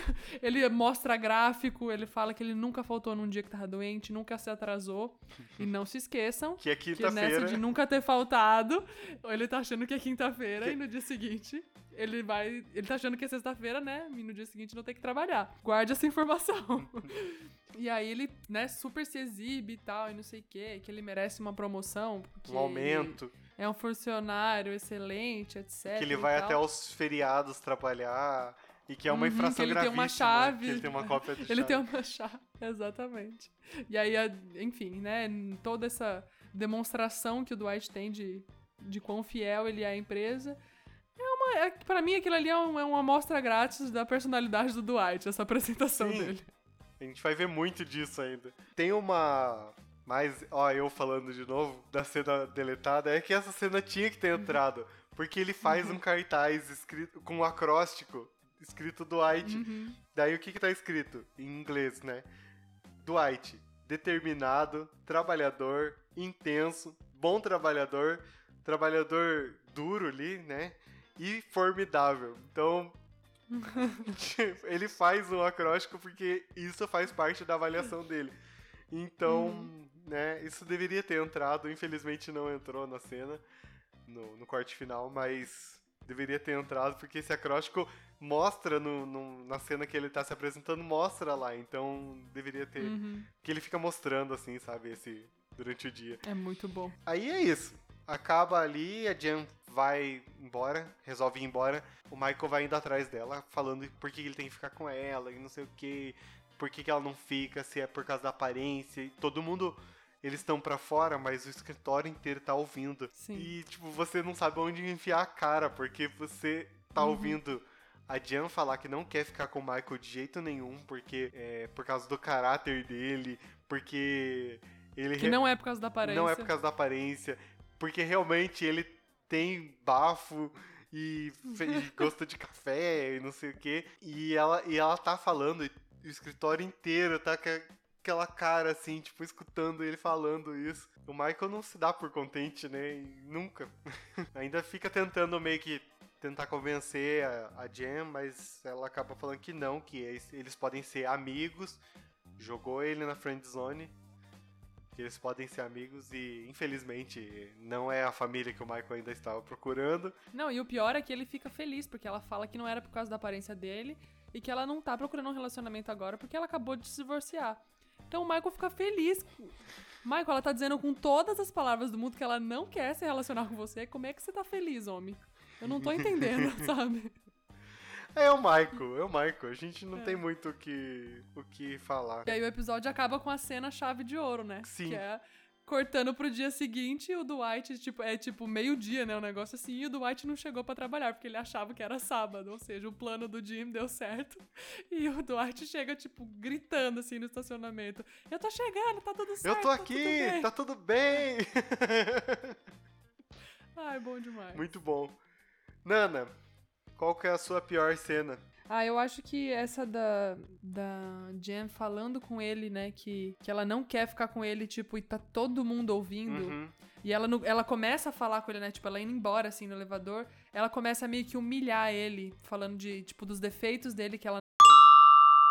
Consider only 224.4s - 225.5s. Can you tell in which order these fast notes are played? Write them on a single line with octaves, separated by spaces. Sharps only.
D6 F7 E6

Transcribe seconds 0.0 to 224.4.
ele mostra gráfico, ele fala que ele nunca faltou num dia que tava doente, nunca se atrasou. E não se esqueçam Que é que nessa quinta-feira. de nunca ter faltado, ele tá achando que é quinta-feira e no dia seguinte ele vai. Ele tá achando que é sexta-feira, né? E no dia seguinte não tem que trabalhar. Guarde essa informação. e aí ele, né, super se exibe e tal, e não sei o quê, que ele merece uma promoção. Um aumento. É um funcionário excelente, etc. Que ele vai tal. até os feriados trabalhar. E que é uma Uhum, infração que ele tem gravíssima. uma chave. Que ele tem uma cópia de Ele chave. tem uma chave, exatamente. E aí, enfim, né, toda essa demonstração que o Dwight tem de, de quão fiel ele é à empresa. É uma, é, pra mim, aquilo ali é, um- é uma amostra grátis da personalidade do Dwight, essa apresentação Sim. dele. A gente vai ver muito disso ainda. Tem uma. Mas, ó, eu falando de novo da cena deletada, é que essa cena tinha que ter entrado. Porque ele faz um cartaz escrito com um acróstico escrito Dwight. Daí o que que tá escrito? Em inglês, né? Dwight, determinado, trabalhador, intenso, bom trabalhador, trabalhador duro ali, né? E formidável. Então, ele faz um acróstico porque isso faz parte da avaliação dele. Então, né, isso deveria ter entrado, infelizmente não entrou na cena, no, no corte final, mas deveria ter entrado porque esse acróstico mostra no, no- na cena que ele tá se apresentando, mostra lá, então deveria ter. Uhum. Que ele fica mostrando assim, sabe, esse durante o dia. É muito bom. Aí é isso. Acaba ali, a Jen vai embora, resolve ir embora. O Michael vai indo atrás dela, falando por que ele tem que ficar com ela e não sei o que, por que, que ela não fica, se é por causa da aparência. E todo mundo, eles estão pra fora, mas o escritório inteiro tá ouvindo. Sim. E, tipo, você não sabe onde enfiar a cara, porque você tá ouvindo a Jan falar que não quer ficar com o Michael de jeito nenhum, porque é por causa do caráter dele, porque ele Que não é por causa da aparência. não é por causa da aparência, porque realmente ele tem bafo e, e gosta de café e não sei o quê. E ela, e ela tá falando, e o escritório inteiro tá com aquela cara assim, tipo, escutando ele falando isso. O Michael não se dá por contente, né? E nunca. Ainda fica tentando meio que tentar convencer a, a Jen, mas ela acaba falando que não, que eles, eles podem ser amigos. Jogou ele na friend zone. Que eles podem ser amigos e, infelizmente, não é a família que o Michael ainda estava procurando. Não, e o pior é que ele fica feliz, porque ela fala que não era por causa da aparência dele e que ela não tá procurando um relacionamento agora porque ela acabou de se divorciar. Então o Michael fica feliz. Michael, ela tá dizendo com todas as palavras do mundo que ela não quer se relacionar com você. Como é que você tá feliz, homem? Eu não tô entendendo, sabe? É o Michael, é o Michael. A gente não tem muito o que, o que falar. E aí o episódio acaba com a cena chave de ouro, né? Sim. Que é cortando pro dia seguinte, o Dwight, tipo, é tipo meio-dia, né? Um negócio assim, e o Dwight não chegou pra trabalhar, porque ele achava que era sábado. Ou seja, o plano do Jim deu certo. E o Dwight chega, tipo, gritando assim no estacionamento. Eu tô chegando, tá tudo certo. Eu tô tá aqui, tudo bem." tá tudo bem. Ai, bom demais. Muito bom. Nana, qual que é a sua pior cena? Ah, eu acho que essa da, da Jen falando com ele, né, que, que ela não quer ficar com ele, tipo, e tá todo mundo ouvindo. Uhum. E ela, ela começa a falar com ele, né, tipo, ela indo embora, assim, no elevador. Ela começa a meio que humilhar ele, falando de, tipo, dos defeitos dele que ela